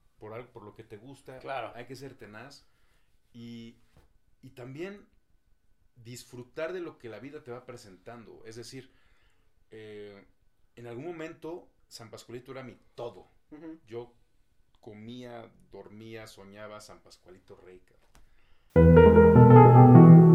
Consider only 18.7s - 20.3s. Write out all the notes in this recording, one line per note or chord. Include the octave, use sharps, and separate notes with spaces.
E2 B4
A#4
G#3
A#4
B2 A4
A4
G#4
B2
G4
E3 F#4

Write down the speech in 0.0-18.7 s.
por algo, por lo que te gusta. Claro. Hay que ser tenaz. Y, y también disfrutar de lo que la vida te va presentando. Es decir, eh, en algún momento San Pascualito era mi todo. Yo comía, dormía, soñaba San Pascualito Rey, cabrón.